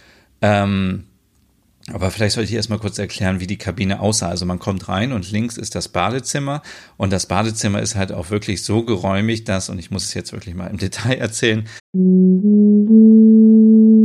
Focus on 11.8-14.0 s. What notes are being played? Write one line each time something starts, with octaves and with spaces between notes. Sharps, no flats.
F#3
G#3
A3